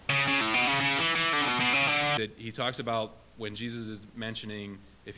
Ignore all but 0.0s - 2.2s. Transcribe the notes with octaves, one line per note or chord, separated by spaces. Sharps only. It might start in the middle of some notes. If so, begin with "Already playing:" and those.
C#3
C#3
A2
B2
C#3
C#3
E3
E3
D3
C#3
B2
B2
C#3
D3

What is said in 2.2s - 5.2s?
it, he talks about when Jesus is mentioning if